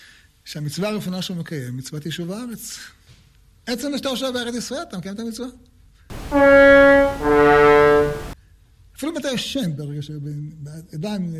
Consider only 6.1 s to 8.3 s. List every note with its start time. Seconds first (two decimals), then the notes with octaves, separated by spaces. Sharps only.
6.33 C#4
7.22 D3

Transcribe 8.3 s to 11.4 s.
אפילו אם אתה ישן ברגע שאדם